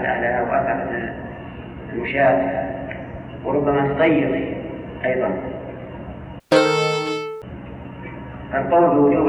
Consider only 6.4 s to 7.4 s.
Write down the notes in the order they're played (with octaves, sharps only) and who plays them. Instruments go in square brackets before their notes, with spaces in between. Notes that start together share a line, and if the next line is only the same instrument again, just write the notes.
[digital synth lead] D#3 [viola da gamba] A4 [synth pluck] A#4 C5